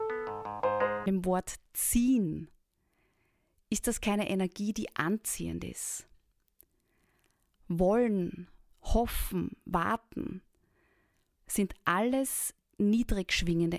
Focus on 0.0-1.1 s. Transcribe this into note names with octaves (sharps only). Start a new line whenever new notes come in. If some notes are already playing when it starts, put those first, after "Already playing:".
Already playing: A4
B3
G#2
G#2
G#2 C5
G#3 C5